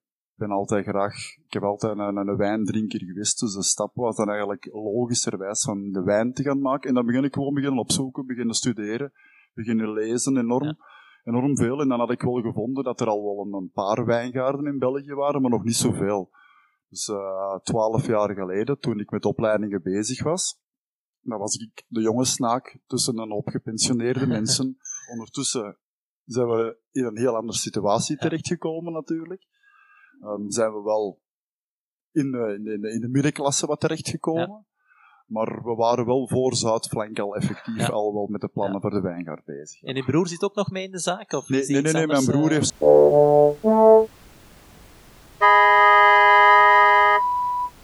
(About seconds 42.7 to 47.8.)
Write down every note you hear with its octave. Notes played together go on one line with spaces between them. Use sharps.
D2
D3
A3
G#4 D#5 B5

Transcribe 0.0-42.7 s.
ben altijd graag, ik heb altijd een, een wijndrinker geweest, dus de stap was dan eigenlijk logischerwijs van de wijn te gaan maken. En dan begin ik gewoon beginnen opzoeken, beginnen studeren, beginnen lezen enorm. Ja. Enorm veel. En dan had ik wel gevonden dat er al wel een, een paar wijngaarden in België waren, maar nog niet zoveel. Dus eh, twaalf jaar geleden, toen ik met opleidingen bezig was, dan was ik de jonge snaak tussen een hoop gepensioneerde mensen. Ondertussen zijn we in een heel andere situatie terechtgekomen natuurlijk. Ehm, zijn we wel in de, in de, in de middenklasse wat terechtgekomen. Maar we waren wel voor Zuidflank al effectief Ja. al wel met de plannen Ja. voor de wijngaard bezig. En die broer zit ook nog mee in de zaak? Of Nee, nee, nee, nee, mijn broer eh, heeft, ja.